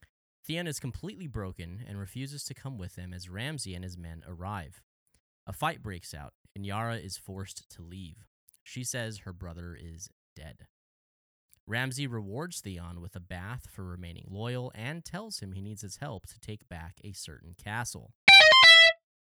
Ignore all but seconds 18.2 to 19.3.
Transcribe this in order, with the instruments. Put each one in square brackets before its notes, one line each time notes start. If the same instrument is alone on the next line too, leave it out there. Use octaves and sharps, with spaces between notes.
[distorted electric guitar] G5
D#5
C6
E5